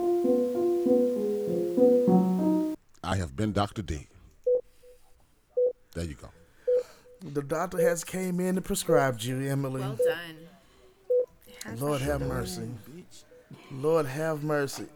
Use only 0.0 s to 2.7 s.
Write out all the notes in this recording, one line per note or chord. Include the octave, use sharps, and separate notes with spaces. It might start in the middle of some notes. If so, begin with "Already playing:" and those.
Already playing: F4
B3
F4
B3
G#3
F3
B3
F#3
D#4